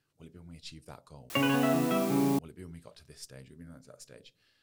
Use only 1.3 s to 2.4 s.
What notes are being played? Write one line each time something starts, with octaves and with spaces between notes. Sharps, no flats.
C#3 C#5
B4
C#5
B3
E5
E3
G3 E5
C#3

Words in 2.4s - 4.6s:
Will it be when we got to this stage? Will it be when we got to that stage?